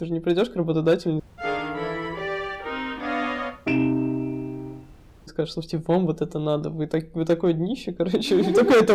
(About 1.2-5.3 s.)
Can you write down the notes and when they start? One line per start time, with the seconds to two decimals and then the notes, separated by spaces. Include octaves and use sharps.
1.40 D#3 D4 G#4 A4 F5
1.75 E3 E4 A4 B5
2.15 G4 D5
2.63 C4 D#4 A#4
2.99 B3 D4 C#5 D#5 F5
3.66 C3 D#4 D7 E7